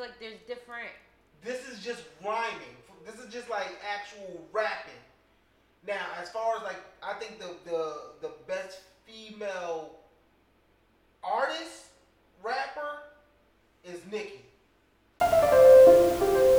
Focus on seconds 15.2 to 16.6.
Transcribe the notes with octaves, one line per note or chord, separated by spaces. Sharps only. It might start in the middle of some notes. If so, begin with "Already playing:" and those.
F5
E5
D5
C5
F4
G4
C5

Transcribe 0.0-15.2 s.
like there's different. This is just rhyming. This is just like actual rapping. Now, as far as like, I think the the the best female artist rapper is Nicki